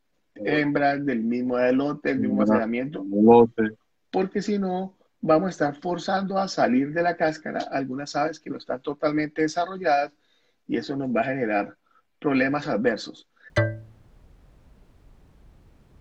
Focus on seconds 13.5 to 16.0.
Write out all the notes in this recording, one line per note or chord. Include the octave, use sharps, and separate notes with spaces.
A2 D5 G6 B6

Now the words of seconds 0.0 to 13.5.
hembras, del mismo elote, del mismo almacenamiento. Porque si no, vamos a estar forzando a salir de la cáscara algunas aves que no están totalmente desarrolladas y eso nos va a generar problemas adversos